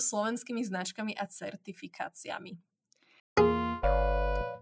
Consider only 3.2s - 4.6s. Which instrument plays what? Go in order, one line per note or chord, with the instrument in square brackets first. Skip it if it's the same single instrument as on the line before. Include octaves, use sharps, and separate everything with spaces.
[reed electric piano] E2 A#3 [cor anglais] F4 [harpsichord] G#4
[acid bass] G1 [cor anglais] B4 [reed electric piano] C#5 D5 F5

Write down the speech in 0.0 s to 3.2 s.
slovenskými značkami a certifikáciami?